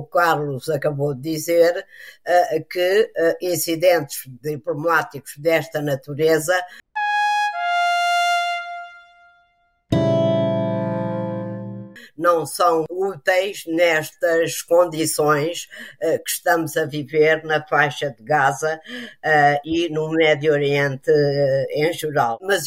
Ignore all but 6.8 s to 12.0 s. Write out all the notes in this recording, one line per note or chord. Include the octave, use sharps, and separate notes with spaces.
G#5
F5
A#2 C#3 F3 G3 E4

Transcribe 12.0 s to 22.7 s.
não são úteis nestas condições eh, que estamos a viver na faixa de Gaza e no Médio Oriente em geral. Mas